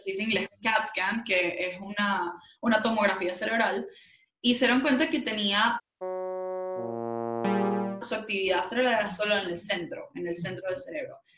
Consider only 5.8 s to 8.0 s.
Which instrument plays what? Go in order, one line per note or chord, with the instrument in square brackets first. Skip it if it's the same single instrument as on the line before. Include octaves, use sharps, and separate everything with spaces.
[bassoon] F#3
[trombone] A#2
[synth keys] G3 [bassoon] G#4